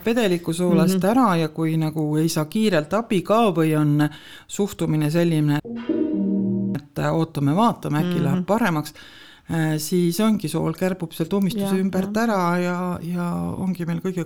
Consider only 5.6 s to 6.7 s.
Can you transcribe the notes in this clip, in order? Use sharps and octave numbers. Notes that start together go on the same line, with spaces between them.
A#3
D#4
G3
A#2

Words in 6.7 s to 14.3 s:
et ootame-vaatame, äkki mm -hmm. läheb paremaks, siis ongi sool kärbub sealt ummistuse ja, ümbert ja. ära ja, ja ongi meil kõige